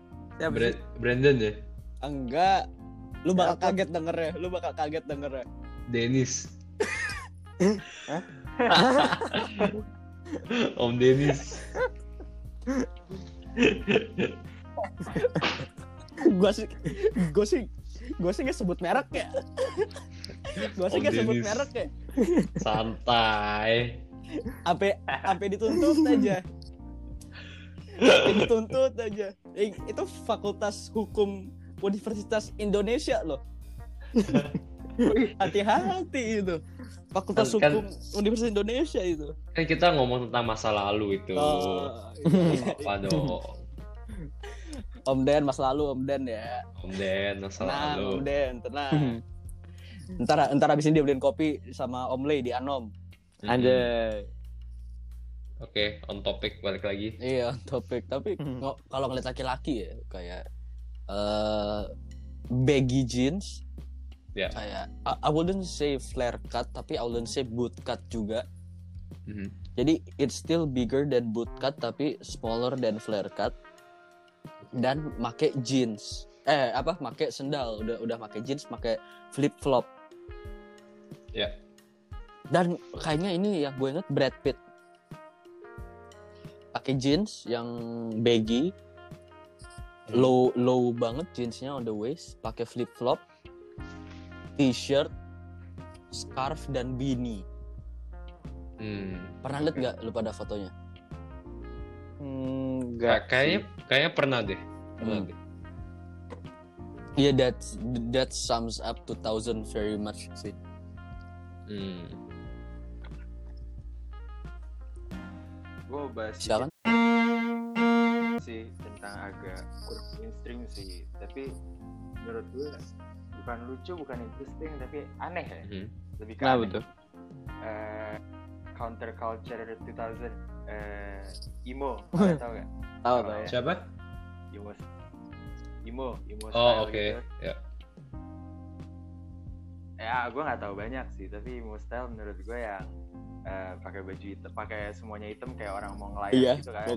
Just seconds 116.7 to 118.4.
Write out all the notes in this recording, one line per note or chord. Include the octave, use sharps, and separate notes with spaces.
A#3
A#3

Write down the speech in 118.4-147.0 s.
sih tentang agak kurang mainstream sih tapi menurut gue bukan lucu bukan interesting tapi aneh ya Mhm. lebih ke Nah, aneh. betul. Eh, counter culture 2000 eh, emo kalian tahu gak Tahu tahu. ya. Siapa? emo emo emo Oh, oke. gitu. Ya. ya gue nggak tahu banyak sih tapi emo style menurut gue yang eh, pakai baju hitam pakai semuanya hitam kayak orang mau ngelayang Iya, gitu kan mau